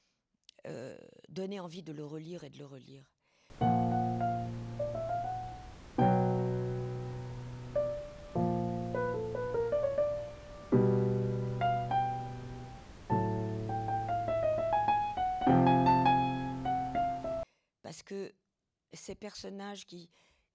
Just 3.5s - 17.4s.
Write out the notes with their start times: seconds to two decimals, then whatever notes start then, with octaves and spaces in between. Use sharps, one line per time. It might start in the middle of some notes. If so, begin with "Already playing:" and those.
3.61 A#2 F3 F#5
3.91 F#5
4.20 F5
4.79 D5
4.95 E5
5.09 F5
5.24 F#5
5.98 B2 F#3 G5
7.75 D5
8.35 A#2 F3
8.94 B4
9.14 A4
9.35 B4
9.54 A#4
9.72 D5
9.83 C#5
9.98 D5
10.72 B2 G3
11.61 F5
11.91 G5
13.10 A2 F#3 A5
13.69 G5
13.88 G5
14.08 F5
14.28 E5
14.43 D#5
14.58 E5
14.73 G#5
14.88 G#5
15.17 F#5
15.41 F#5
15.47 C3 F3 G5
15.66 G#5
15.86 A5
16.05 G#5
16.65 F#5
16.95 F5
17.24 E5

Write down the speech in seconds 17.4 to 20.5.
Parce que ces personnages qui,